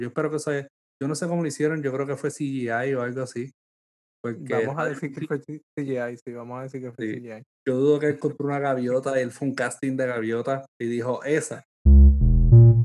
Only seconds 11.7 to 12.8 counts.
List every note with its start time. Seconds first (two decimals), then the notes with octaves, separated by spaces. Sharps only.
11.85 C#2
12.20 E1
12.52 A#2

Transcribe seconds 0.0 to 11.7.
Yo espero que eso yo no sé cómo lo hicieron, yo creo que fue CGI o algo así. Porque Vamos a decir que fue CGI, sí, vamos a decir que fue Sí. CGI. Yo dudo que encontró una gaviota él fue un casting de gaviota y dijo, esa,